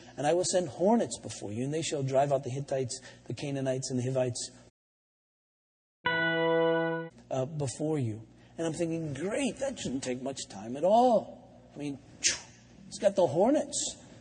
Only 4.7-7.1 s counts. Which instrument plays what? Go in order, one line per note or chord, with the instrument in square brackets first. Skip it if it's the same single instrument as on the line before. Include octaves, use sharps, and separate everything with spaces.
[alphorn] E3 [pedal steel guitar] B4